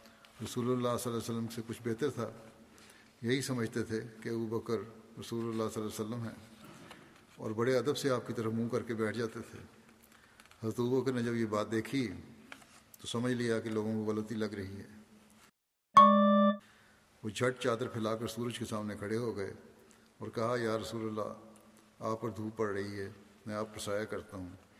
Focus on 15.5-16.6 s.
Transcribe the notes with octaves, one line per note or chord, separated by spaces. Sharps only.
G#3 D5 C#6 D6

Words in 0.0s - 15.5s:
رسول اللہ صلی اللہ علیہ وسلم سے کچھ بہتر تھا۔ یہی سمجھتے تھے کہ ابو بکر رسول اللہ صلی اللہ علیہ وسلم ہیں۔ اور بڑے ادب سے آپ کی طرف منہ کر کے بیٹھ جاتے تھے۔ حضرت ابو بکر نے جب یہ بات دیکھی تو سمجھ لیا کہ لوگوں کو غلطی لگ رہی ہے۔